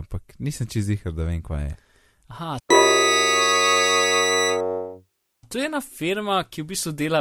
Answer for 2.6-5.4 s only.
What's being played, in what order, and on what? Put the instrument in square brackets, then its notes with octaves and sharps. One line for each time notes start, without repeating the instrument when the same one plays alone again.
[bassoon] F#2 [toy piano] F4 G4 D#5 [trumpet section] C#5 D#6 [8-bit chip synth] B6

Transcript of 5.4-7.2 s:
to je ena firma, ki v bistvu dela